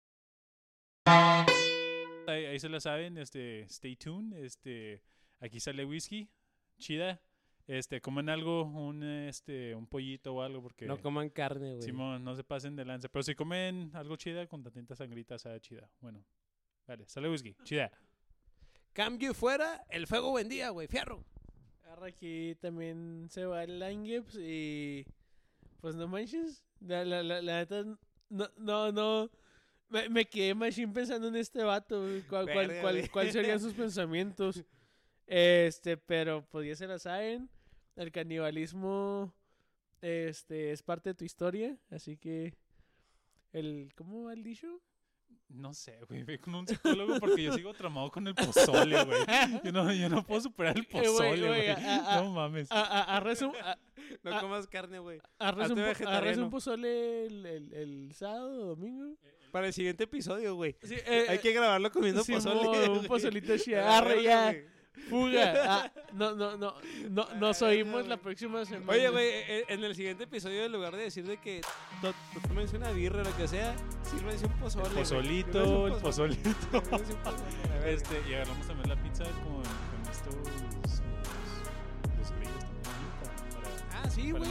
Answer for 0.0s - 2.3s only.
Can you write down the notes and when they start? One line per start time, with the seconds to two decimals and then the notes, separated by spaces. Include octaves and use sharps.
1.06 E3
1.48 B4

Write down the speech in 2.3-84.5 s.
Ahí, ahí se la saben. Este, stay tuned. Este, aquí sale whisky. Chida. Este, coman algo, un, este, un pollito o algo, porque... No coman carne, güey. Simón, no se pasen de lanza. Pero si comen algo chida, con tantita sangrita, sabe chida. Bueno, dale, sale whisky. Chida. Cambio y fuera, el fuego vendía, güey. Fierro. Ahora aquí también se va el Langeps y pues no manches, la, la, la, la neta, no, no, no, me, me quedé machine pensando en este vato, güey, cuál, cuál, cuál, cuál serían sus pensamientos, este, pero pues ya se la saben, el canibalismo, este, es parte de tu historia, así que, el, ¿cómo va el dicho? No sé, güey, ve con un psicólogo porque yo sigo traumado con el pozole, güey. Yo no, yo no puedo superar el Eh, güey, pozole, güey, güey. a- a- No mames. A- a- Arres un, a- No Ah. comas carne, güey. arres Hazte un, po- un pozole el, el, el sábado o domingo. Para el siguiente episodio, güey. Sí, eh, Hay que grabarlo comiendo Simón, pozole. un pozolito A verga, ya. Fuga. Ah, no, no, no, no. Nos oímos la próxima semana. Oye, güey, en el siguiente episodio, en lugar de decir de que to- to- tómense una birra o lo que sea, sírvense un pozole. El güey. pozolito, un el pozolito. Un pozole, a. Este, y agarramos también la pizza con, con estos. Los, los grillos también. Para, Ah, sí, para güey.